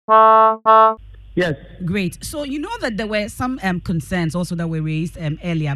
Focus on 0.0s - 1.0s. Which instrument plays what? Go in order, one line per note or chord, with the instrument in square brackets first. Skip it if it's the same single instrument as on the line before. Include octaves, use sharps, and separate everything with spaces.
[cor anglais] A3
A3